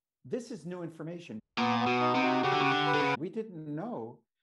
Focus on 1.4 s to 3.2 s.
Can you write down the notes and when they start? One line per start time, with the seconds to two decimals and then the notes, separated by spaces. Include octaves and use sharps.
1.58 A#2 B3
1.80 B3
1.87 B2
2.01 D#4
2.15 C3
2.23 F#4
2.43 C#3 G4
2.52 D3
2.61 C#3 F#5
2.71 D3
2.86 B4
2.94 D3
3.00 C#3